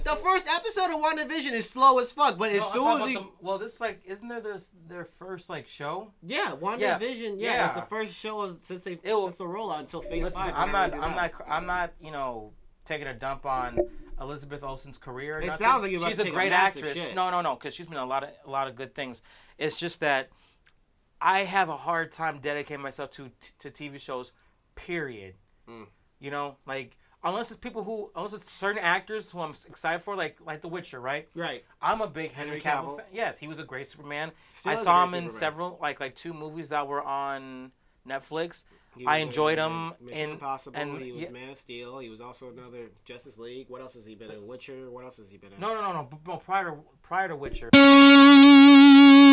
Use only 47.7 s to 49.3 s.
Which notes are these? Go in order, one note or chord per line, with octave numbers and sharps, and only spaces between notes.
C#4